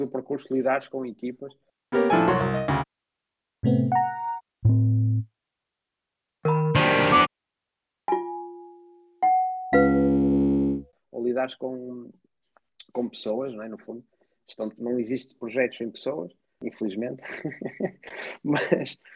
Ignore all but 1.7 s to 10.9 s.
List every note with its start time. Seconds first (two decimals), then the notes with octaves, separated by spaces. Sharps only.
1.92 A#3 B3 G4 A#4 C#5
2.10 A2 F3 D4 E4 A4 G#5
2.27 C2 F#3 F#4 C#5 C6
2.40 C2
2.54 D#5
2.68 D2 C#3
3.63 A2 C3 A3 B3 C4
3.92 F#5 A#5
4.65 A2 C4
6.45 D#3 A#4 B5
6.75 D#3 F#3 G3 D4 C5
7.12 E3 B3 D6
8.08 F4 G#5
9.23 F#5
9.73 C#2 B4 F5